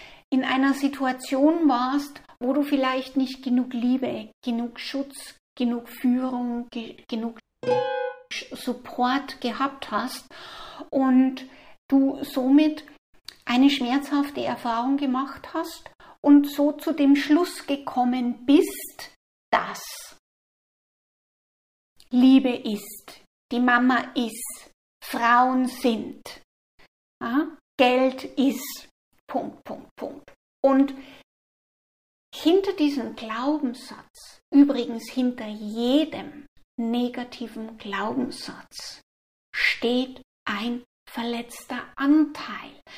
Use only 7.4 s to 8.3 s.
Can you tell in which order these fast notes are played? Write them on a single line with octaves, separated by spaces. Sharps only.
C5 B4 G#5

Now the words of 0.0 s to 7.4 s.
in einer Situation warst, wo du vielleicht nicht genug Liebe, genug Schutz, genug Führung, ge genug